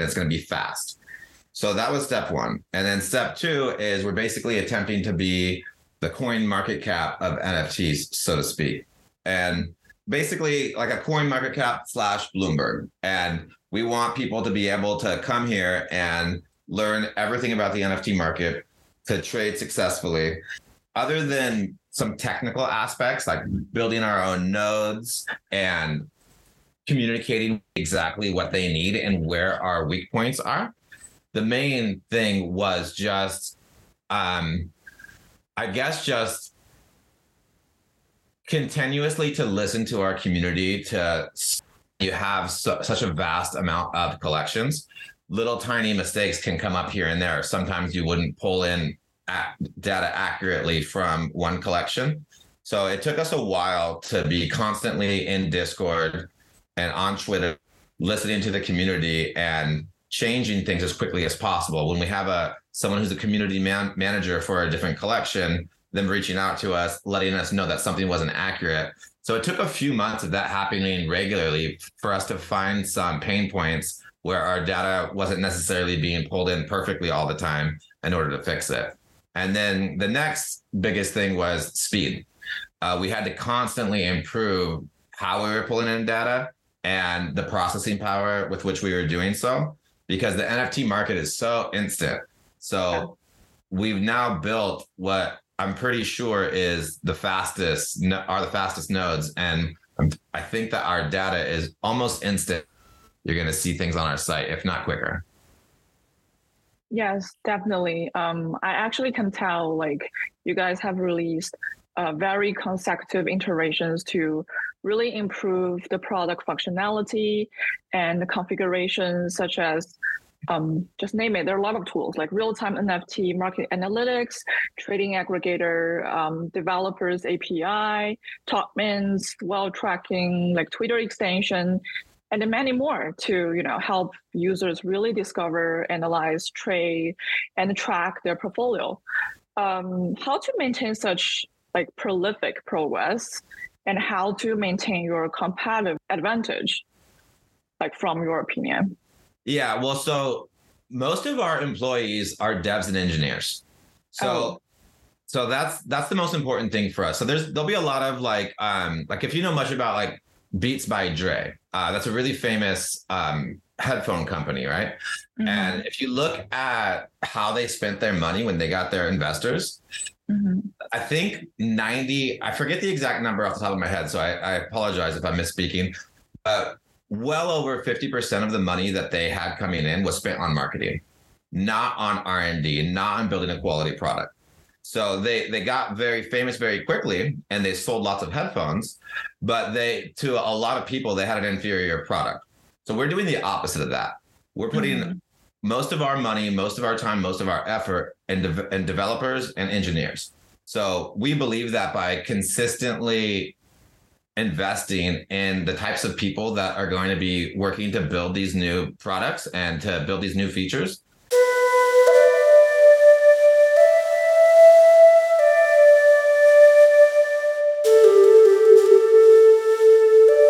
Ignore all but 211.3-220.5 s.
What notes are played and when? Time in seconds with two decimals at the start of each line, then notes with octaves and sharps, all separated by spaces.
211.31 B4
212.07 E5
212.13 D5
213.77 E5
215.39 D5
217.85 A4
218.04 G4
218.24 A4
218.45 G4
218.65 A4
218.77 G4
218.86 A4
220.28 D5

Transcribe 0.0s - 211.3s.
it's going to be fast. So that was step 1. And then step 2 is we're basically attempting to be the CoinMarketCap of NFTs so to speak. And basically like a CoinMarketCap slash Bloomberg. And we want people to be able to come here and learn everything about the NFT market to trade successfully. Other than some technical aspects like building our own nodes and communicating exactly what they need and where our weak points are. The main thing was just, um, I guess, just continuously to listen to our community to you have such a vast amount of collections little tiny mistakes can come up here and there. Sometimes you wouldn't pull in data accurately from one collection. So it took us a while to be constantly in discord and on twitter listening to the community and changing things as quickly as possible. When we have a someone who's a community man- manager for a different collection them reaching out to us, letting us know that something wasn't accurate. So it took a few months of that happening regularly for us to find some pain points where our data wasn't necessarily being pulled in perfectly all the time in order to fix it. And then the next biggest thing was speed. Uh, we had to constantly improve how we were pulling in data and the processing power with which we were doing so because the NFT market is so instant. So we've now built what I'm pretty sure is the fastest are the fastest nodes, and I think that our data is almost instant. You're going to see things on our site, if not quicker. Yes, definitely. Um, I actually can tell like you guys have released uh, very consecutive iterations to really improve the product functionality and the configurations, such as um, just name it. There are a lot of tools like real-time NFT, market analytics, trading aggregator, um, developers API, top mints, whale tracking, like Twitter extension, and then many more to you know help users really discover, analyze, trade, and track their portfolio. Um, how to maintain such like prolific progress, and how to maintain your competitive advantage, like from your opinion. Yeah, well, so most of our employees are devs and engineers. So oh. so that's that's the most important thing for us. So there's there'll be a lot of like um like if you know much about like Beats by Dre, uh, that's a really famous um headphone company, right? Mm-hmm. And if you look at how they spent their money when they got their investors, mm-hmm. I think 90, I forget the exact number off the top of my head, so I, I apologize if I'm misspeaking. But well over 50% of the money that they had coming in was spent on marketing, not on R&D, not on building a quality product. So they they got very famous very quickly and they sold lots of headphones, but they to a lot of people they had an inferior product. So we're doing the opposite of that. We're putting mm-hmm. most of our money, most of our time, most of our effort in, de- in developers and engineers. So we believe that by consistently investing in the types of people that are going to be working to build these new products and to build these new features